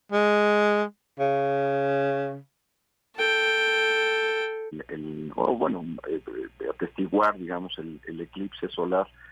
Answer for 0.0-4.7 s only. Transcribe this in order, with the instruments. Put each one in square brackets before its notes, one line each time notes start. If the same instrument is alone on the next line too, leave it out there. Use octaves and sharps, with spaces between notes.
[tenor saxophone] G#3
C#3
[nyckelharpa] A4 G5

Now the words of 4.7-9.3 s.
el, o bueno, eh, atestiguar, digamos, el, el eclipse solar